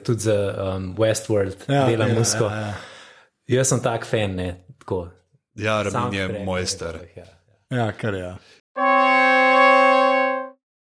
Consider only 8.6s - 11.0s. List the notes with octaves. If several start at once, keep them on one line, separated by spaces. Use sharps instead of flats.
C4 C5 C#5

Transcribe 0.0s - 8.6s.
Tudi za um, Westworld Ja, ja, dela ja, ja, musko. ja, Ja, ja. ja. Jaz sem tak fan, ne. Tako, Ja, Ramin je mojster. Ja. Ja, kar je.